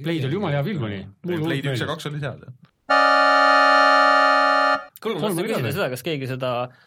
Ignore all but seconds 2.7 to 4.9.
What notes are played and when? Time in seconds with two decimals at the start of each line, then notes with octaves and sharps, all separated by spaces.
2.90 C#4 D5 D#5 F#5 F6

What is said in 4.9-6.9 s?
kuule, ma tahtsin oli küsida seda, kas keegi seda